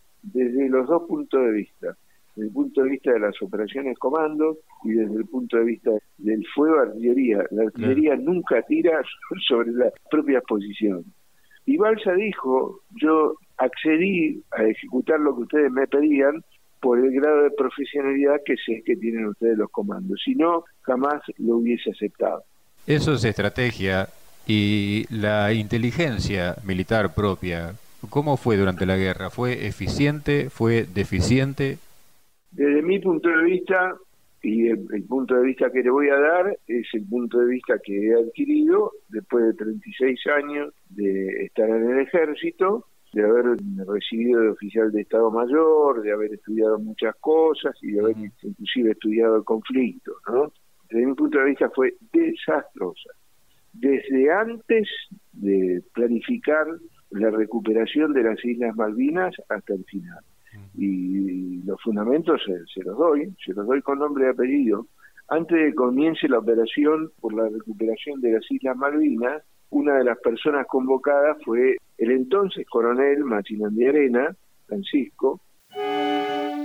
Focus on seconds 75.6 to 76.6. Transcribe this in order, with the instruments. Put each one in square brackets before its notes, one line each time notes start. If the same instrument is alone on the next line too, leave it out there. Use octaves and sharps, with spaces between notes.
[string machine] D4 [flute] G#4 [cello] F#5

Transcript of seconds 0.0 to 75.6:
desde los dos puntos de vista desde el punto de vista de las operaciones comando y desde el punto de vista del fuego artillería. La artillería nunca tira sobre las propias posiciones. Y Balsa dijo, yo accedí a ejecutar lo que ustedes me pedían por el grado de profesionalidad que sé que tienen ustedes los comandos. Si no, jamás lo hubiese aceptado. Eso es estrategia y la inteligencia militar propia. ¿Cómo fue durante la guerra? ¿Fue eficiente? ¿Fue deficiente? Desde mi punto de vista, y el, punto de vista que le voy a dar es el punto de vista que he adquirido después de 36 años de estar en el ejército, de haber recibido de oficial de Estado Mayor, de haber estudiado muchas cosas y de haber inclusive estudiado el conflicto. ¿no? Desde mi punto de vista fue desastrosa. Desde antes de planificar la recuperación de las Islas Malvinas hasta el final y los fundamentos se, los doy, se los doy con nombre y apellido. Antes de que comience la operación por la recuperación de las Islas Malvinas, una de las personas convocadas fue el entonces coronel Machinandi Arena, Francisco,